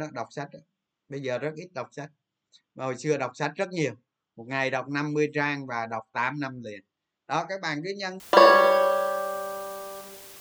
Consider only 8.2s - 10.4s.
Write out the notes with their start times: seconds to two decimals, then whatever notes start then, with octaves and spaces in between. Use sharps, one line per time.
8.33 G3 C#5